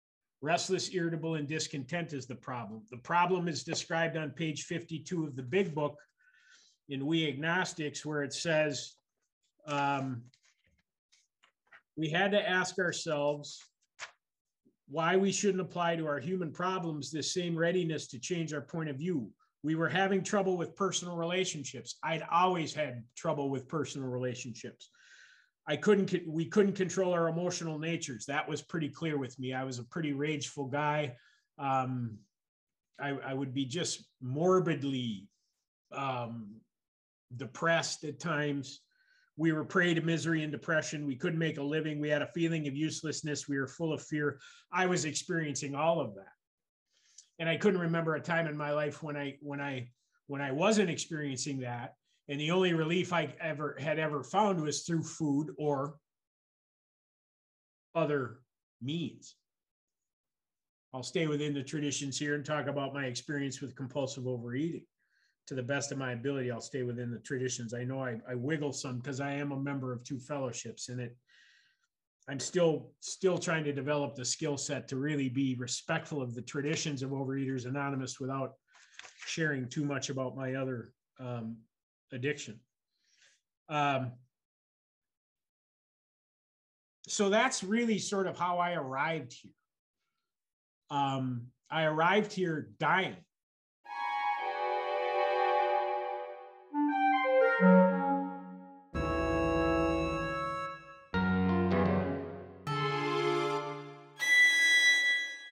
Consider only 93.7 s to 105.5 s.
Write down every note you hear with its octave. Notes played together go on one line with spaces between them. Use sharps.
G#5 A#5 B5 C#6
F#4 G#4 B4 D5 G5
D4
G5
C6
C5
A#4
F#3
C#4
G#1 D2 E3 C#5 E6
F#2 A#4
F4
E2 E3 G3
C#3
D3 D4 F4 G#4 A4 C6 D6
G#6 B6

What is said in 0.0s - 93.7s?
Restless, irritable, and discontent is the problem. The problem is described on page 52 of the big book in We Agnostics, where it says, um, we had to ask ourselves why we shouldn't apply to our human problems this same readiness to change our point of view we were having trouble with personal relationships. I'd always had trouble with personal relationships. I couldn't, we couldn't control our emotional natures. That was pretty clear with me. I was a pretty rageful guy. Um, I, I, would be just morbidly um, depressed at times. We were prey to misery and depression. We couldn't make a living. We had a feeling of uselessness. We were full of fear. I was experiencing all of that and I couldn't remember a time in my life when I when I when I wasn't experiencing that. And the only relief I ever had ever found was through food or other means. I'll stay within the traditions here and talk about my experience with compulsive overeating. To the best of my ability, I'll stay within the traditions. I know I, I wiggle some because I am a member of two fellowships and it I'm still still trying to develop the skill set to really be respectful of the traditions of Overeaters Anonymous without sharing too much about my other um, addiction. Um, so that's really sort of how I arrived here. Um, I arrived here dying